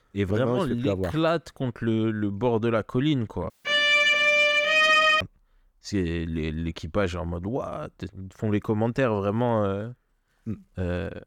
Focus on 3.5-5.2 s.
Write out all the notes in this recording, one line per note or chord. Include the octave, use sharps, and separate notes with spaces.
D5
D5
D#5